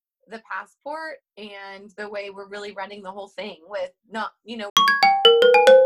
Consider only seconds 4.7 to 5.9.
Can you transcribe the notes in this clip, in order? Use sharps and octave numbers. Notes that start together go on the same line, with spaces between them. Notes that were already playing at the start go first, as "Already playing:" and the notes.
C#6
G#6
G5
A#4
B4
G#5
C5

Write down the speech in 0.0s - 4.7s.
the passport and the way we're really running the whole thing with not you know